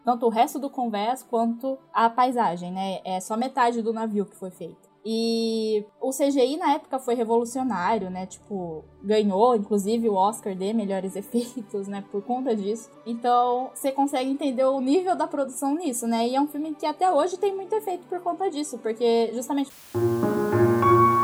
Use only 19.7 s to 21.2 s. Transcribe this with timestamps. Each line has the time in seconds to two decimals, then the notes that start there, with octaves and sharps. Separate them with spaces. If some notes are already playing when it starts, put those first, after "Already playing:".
19.94 A#2
20.23 G#3
20.52 A#2
20.82 A#2 C#6